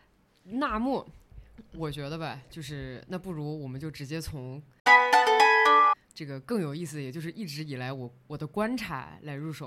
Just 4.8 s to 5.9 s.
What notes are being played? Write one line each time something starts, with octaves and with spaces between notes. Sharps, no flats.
B3 G#5 B5
F#5 A5
A4
G#5 B5
D4